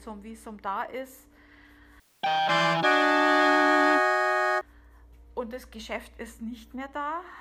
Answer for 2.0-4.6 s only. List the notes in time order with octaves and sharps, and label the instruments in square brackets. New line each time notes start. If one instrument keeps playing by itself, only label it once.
[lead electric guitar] D#5 G5
[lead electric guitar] E3 [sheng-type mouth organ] D5 C6 G6
[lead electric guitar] D4 [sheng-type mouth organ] F#4 D#5 G#5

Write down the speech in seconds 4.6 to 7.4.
und das Geschäft ist nicht mehr da,